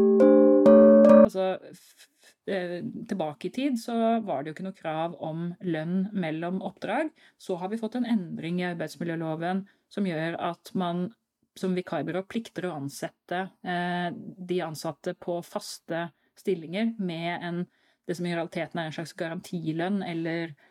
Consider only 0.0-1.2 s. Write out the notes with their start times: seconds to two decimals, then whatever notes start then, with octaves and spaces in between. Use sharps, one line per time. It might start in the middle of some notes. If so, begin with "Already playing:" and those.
Already playing: A3 G4
0.20 D4 C5
0.66 A3 C#5
1.05 D5
1.09 A3 C#5